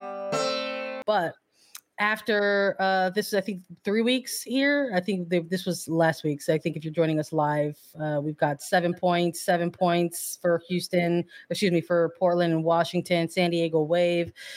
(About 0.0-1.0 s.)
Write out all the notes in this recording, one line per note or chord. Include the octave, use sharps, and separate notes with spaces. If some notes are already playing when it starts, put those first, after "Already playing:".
Already playing: G3 B3
A3 C4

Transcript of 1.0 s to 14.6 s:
But after uh, this, I think three weeks here. I think they, this was last week. So I think if you're joining us live, uh, we've got seven points, seven points for Houston, excuse me, for Portland and Washington, San Diego Wave,